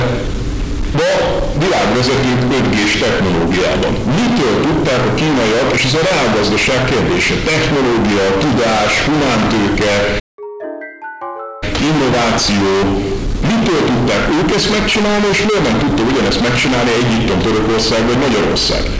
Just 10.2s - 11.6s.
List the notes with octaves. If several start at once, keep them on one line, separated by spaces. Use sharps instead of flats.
G#4 A#5
D4 E4 F#4 A4 D#5 E5
G6 B6 C7
A5 F#6
F4 C#5 G5 G#5 C6 D6
A4 C#5 G5 E6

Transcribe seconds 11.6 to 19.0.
innováció, mitől tudták ők ezt megcsinálni, és miért nem tudta ugyanezt megcsinálni Egyiptom, Törökország vagy Magyarország.